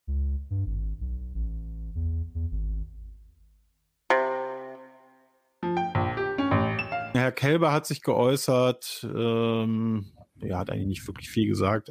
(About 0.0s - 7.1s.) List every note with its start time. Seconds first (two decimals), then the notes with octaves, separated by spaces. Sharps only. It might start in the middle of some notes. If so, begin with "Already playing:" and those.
0.07 C#2
0.50 G2
0.66 G#1
1.01 B1
1.35 A1
1.95 E2
2.35 E2
2.51 G#1
4.10 C3
5.63 F3
5.77 G5
5.95 A#1
6.17 G4
6.38 C#4
6.51 A1
6.79 E7
6.92 F5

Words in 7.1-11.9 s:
Herr Kelber hat sich geäußert. Ähm, er hat eigentlich nicht wirklich viel gesagt.